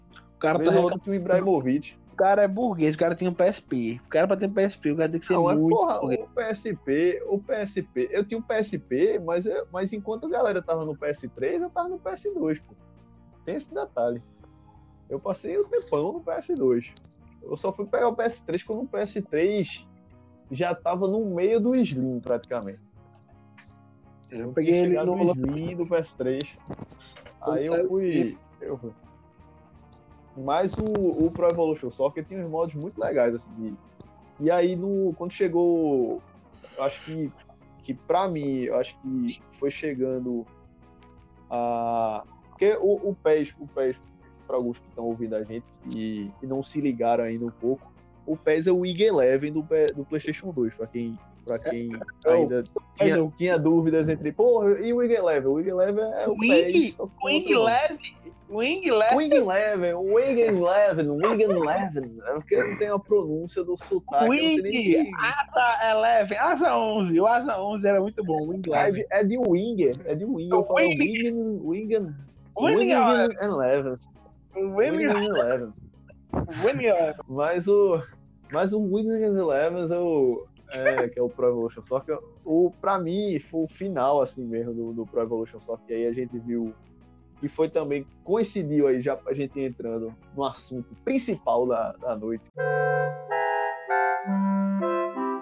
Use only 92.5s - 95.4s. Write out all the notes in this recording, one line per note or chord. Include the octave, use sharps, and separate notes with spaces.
D3 B4 C5
G#4 B4 E5 G5 G#5 A#5
G4 C5 F5 F#5 A5
G3
F4 C5 E5
C4 E4 G4